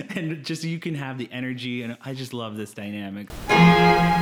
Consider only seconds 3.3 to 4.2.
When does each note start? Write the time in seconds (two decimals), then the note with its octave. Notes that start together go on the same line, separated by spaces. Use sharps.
3.49 F3 F4 G#4 A#4 G#5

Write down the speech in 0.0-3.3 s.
and just you can have the energy and i just love this dynamic.